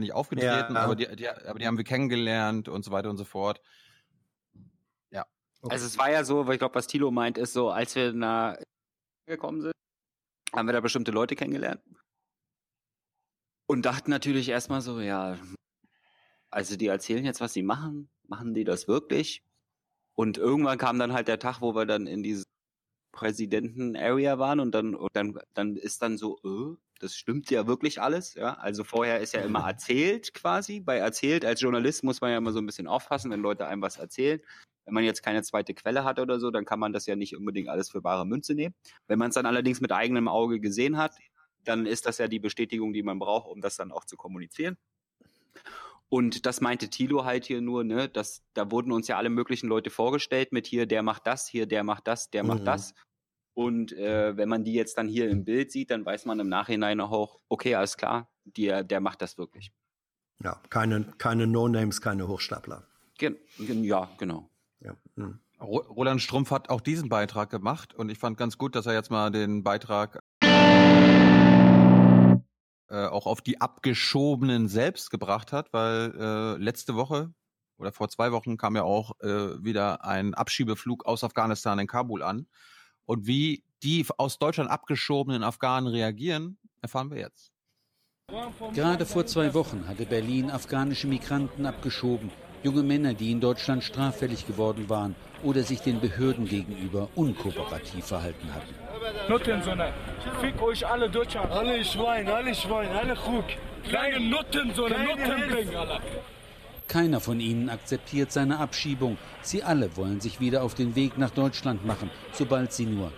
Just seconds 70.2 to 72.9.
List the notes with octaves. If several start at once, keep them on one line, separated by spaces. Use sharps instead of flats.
B1 D4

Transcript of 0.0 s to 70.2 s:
nicht aufgetreten, ja, aber, die, die, aber die haben wir kennengelernt und so weiter und so fort. Ja. Okay. Also es war ja so, weil ich glaube, was Tilo meint, ist so, als wir na gekommen sind, haben wir da bestimmte Leute kennengelernt. Und dachten natürlich erstmal so, ja, also die erzählen jetzt, was sie machen, machen die das wirklich? Und irgendwann kam dann halt der Tag, wo wir dann in diese Präsidenten-Area waren und dann, und dann, dann ist dann so, äh, das stimmt ja wirklich alles, ja. Also vorher ist ja immer erzählt quasi. Bei erzählt als Journalist muss man ja immer so ein bisschen aufpassen, wenn Leute einem was erzählen. Wenn man jetzt keine zweite Quelle hat oder so, dann kann man das ja nicht unbedingt alles für bare Münze nehmen. Wenn man es dann allerdings mit eigenem Auge gesehen hat, dann ist das ja die Bestätigung, die man braucht, um das dann auch zu kommunizieren. Und das meinte Thilo halt hier nur, ne, dass da wurden uns ja alle möglichen Leute vorgestellt mit hier, der macht das, hier, der macht das, der mhm. macht das. Und äh, wenn man die jetzt dann hier im Bild sieht, dann weiß man im Nachhinein auch, okay, alles klar, der, der macht das wirklich. Ja, keine, keine No-Names, keine Hochstapler. Gen, gen, ja, genau. Ja. Mhm. Roland Strumpf hat auch diesen Beitrag gemacht und ich fand ganz gut, dass er jetzt mal den Beitrag